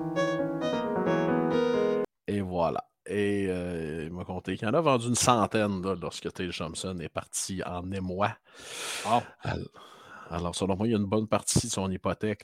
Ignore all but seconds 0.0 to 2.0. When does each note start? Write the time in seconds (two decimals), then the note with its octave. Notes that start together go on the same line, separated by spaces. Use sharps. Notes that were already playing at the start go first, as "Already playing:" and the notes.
Already playing: D#3 E3
0.16 E3 C#5
0.39 C#4
0.61 B3 D#5
0.73 A#3
0.84 G#3
0.96 F#3
1.06 E3 C#5
1.28 B3
1.51 B3 A#4
1.74 G#3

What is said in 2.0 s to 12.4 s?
Et voilà. Et euh, il m'a compté qu'il en a vendu une centaine lorsque Tage Thompson est parti en émoi. Oh. Alors, selon moi, il y a une bonne partie de son hypothèque.